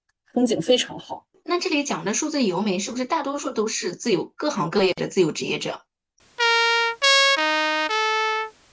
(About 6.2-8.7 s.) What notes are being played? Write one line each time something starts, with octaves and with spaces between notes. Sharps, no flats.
A#4
C#5
D#4
A4